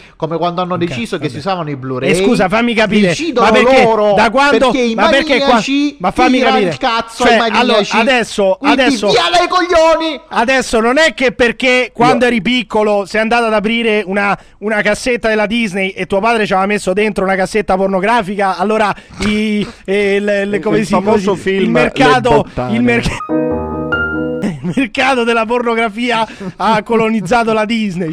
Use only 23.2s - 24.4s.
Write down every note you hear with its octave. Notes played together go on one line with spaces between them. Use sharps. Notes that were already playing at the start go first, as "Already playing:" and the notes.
Already playing: D#6
D#3 B3 D#4
D#2
D#3 B3 D#4
D#2 F6
D#3 B3 D#4